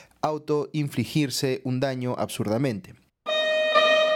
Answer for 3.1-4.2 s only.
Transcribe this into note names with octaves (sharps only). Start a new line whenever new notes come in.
D#5
D#5